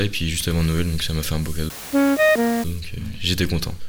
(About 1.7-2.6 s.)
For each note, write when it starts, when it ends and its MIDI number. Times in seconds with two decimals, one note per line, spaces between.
1.93 2.16 61
2.18 2.36 75
2.37 2.61 58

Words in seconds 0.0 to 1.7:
Et puis juste avant Noël, donc ça m'a fait un beau cadeau.